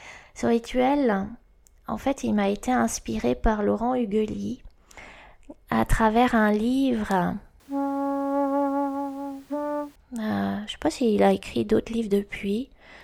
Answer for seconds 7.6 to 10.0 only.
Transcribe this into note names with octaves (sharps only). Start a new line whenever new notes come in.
C#4
C#4
D4